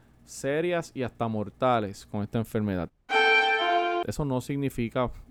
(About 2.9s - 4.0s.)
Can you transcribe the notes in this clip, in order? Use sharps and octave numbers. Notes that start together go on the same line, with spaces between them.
A4 G5
F4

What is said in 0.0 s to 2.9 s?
serias y hasta mortales con esta enfermedad.